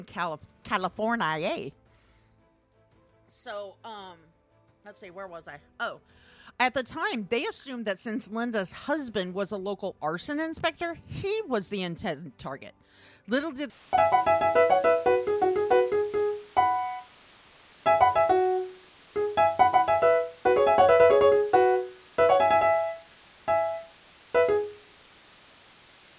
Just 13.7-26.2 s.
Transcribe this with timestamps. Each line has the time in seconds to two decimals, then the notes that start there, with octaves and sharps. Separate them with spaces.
13.93 F#5
13.98 E5 G#5
14.12 F#5 B5
14.26 E5 G#5
14.41 E5 G#5
14.55 B4 E5
14.70 C#5 F#5
14.84 B4 E5
15.06 F#4 B4
15.27 G#4
15.42 F#4
15.56 G#4
15.70 F#4 B4
15.92 G#4
16.14 G#4
16.57 F#5 B5
17.86 E5 G#5
18.01 F#5 B5
18.15 E5 G#5
18.29 F#4
19.16 G#4
19.37 E5 G#5
19.59 F#5 B5
19.73 F#5 B5
19.88 E5 G#5
20.02 B4 E5
20.45 F#4 B4
20.56 G#4 C#5
20.67 E5 G#5
20.78 C#5 F#5
20.89 B4 E5
21.00 B4 E5
21.10 G#4 C#5
21.21 G#4 C#5
21.32 G#4
21.53 F#4 B4
22.18 B4 E5
22.29 C#5 F#5
22.40 E5 G#5
22.50 E5 G#5
22.61 E5 G#5
23.48 E5 G#5
24.34 B4 E5
24.49 G#4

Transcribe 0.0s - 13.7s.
in Calif- California. So, um, let's see, where was I? Oh, at the time, they assumed that since Linda's husband was a local arson inspector, he was the intended target. Little did